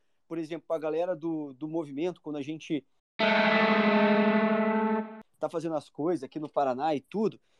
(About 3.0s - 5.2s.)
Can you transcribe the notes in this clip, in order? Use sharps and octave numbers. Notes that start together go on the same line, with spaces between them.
G#3 A3